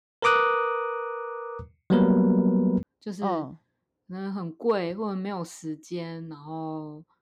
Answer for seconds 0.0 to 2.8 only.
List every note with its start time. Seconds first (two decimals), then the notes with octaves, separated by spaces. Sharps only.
0.22 A#4 B4 A#5 D6 D#6 F#6
1.90 F#3 G3 A#3 B3 A#4 B4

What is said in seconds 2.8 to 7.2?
就是可能很贵或者没有时间，然后。